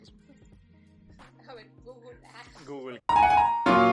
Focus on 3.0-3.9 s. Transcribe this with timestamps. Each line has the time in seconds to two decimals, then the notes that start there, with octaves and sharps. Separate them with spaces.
3.09 A#5
3.16 G#5
3.23 F#5
3.30 G#5
3.37 A#5
3.66 A#2 F#3 C#4 F4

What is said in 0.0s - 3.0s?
A ver, Google. Google,